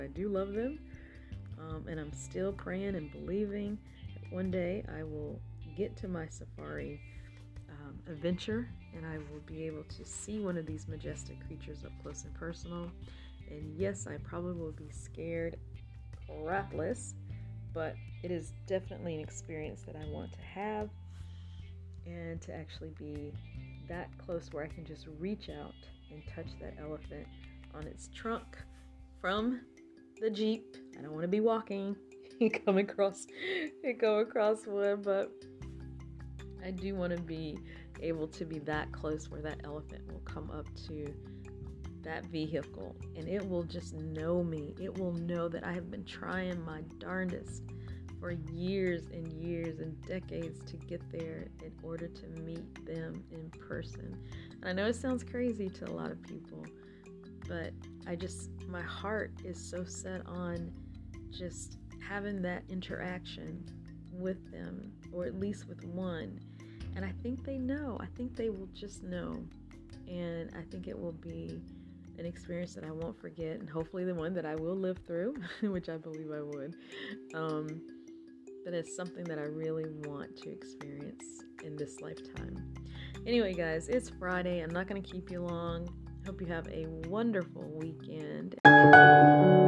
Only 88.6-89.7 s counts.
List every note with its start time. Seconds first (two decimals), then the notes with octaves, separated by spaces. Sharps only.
88.65 D3 G#5 G#6
88.83 D3
88.93 F#5 F#6
89.03 D3
89.22 D3
89.41 F#3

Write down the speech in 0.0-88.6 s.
I do love them. Um, and I'm still praying and believing that one day I will get to my safari um, adventure and I will be able to see one of these majestic creatures up close and personal. And yes, I probably will be scared crapless, but it is definitely an experience that I want to have and to actually be that close where I can just reach out and touch that elephant on its trunk from the Jeep. I don't want to be walking and come across and go across wood, but I do want to be able to be that close where that elephant will come up to that vehicle and it will just know me. It will know that I have been trying my darndest for years and years and decades to get there in order to meet them in person. And I know it sounds crazy to a lot of people, but I just, my heart is so set on just having that interaction with them, or at least with one. And I think they know. I think they will just know. And I think it will be an experience that I won't forget, and hopefully the one that I will live through, which I believe I would. Um, but something that I really want to experience in this lifetime. Anyway, guys, it's Friday. I'm not going to keep you long. Hope you have a wonderful weekend